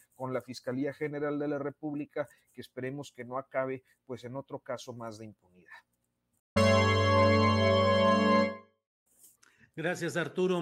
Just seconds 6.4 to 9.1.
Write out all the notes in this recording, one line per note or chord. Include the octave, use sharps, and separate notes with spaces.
G2 A3 C#5 C6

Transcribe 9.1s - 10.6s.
Gracias Arturo,